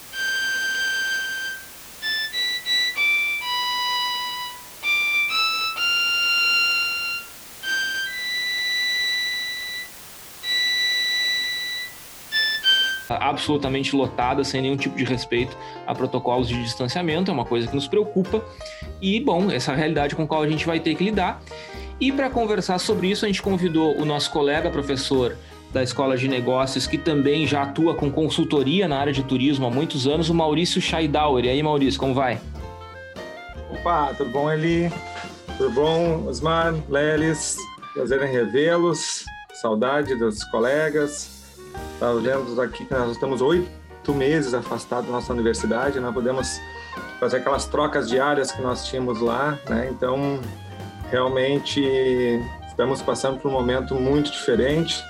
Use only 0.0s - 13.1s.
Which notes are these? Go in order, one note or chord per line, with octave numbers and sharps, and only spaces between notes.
G6
A6
B6
B6
D6
B5
D6
E6
F6
G6
B6
B6
A6
G6